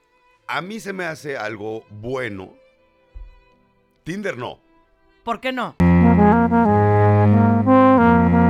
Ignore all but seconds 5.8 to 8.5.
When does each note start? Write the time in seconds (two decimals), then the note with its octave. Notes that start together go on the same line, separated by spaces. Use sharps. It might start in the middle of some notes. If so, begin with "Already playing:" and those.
Already playing: F2
6.00 A#3
6.16 G#3
6.32 A#3
6.50 A#3
6.65 G#2 G#3
7.31 A#3
7.65 C4
7.98 F2 A#3
8.31 A#3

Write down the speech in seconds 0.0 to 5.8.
A mí se me hace algo bueno. Tinder no. ¿Por qué no?